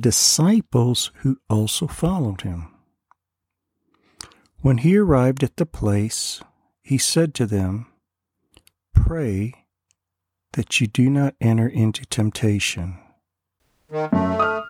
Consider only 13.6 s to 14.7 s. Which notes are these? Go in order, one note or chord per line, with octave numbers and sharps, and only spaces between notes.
D#3
F#2 A3
D#6 F6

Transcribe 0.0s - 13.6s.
disciples who also followed him. When he arrived at the place, he said to them, Pray that you do not enter into temptation.